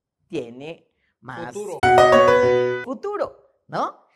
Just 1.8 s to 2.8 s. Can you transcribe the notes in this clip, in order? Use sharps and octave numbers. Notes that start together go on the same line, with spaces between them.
B2 F#5
D#5
B3 C#5
B4
B2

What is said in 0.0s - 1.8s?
tiene más Futuro.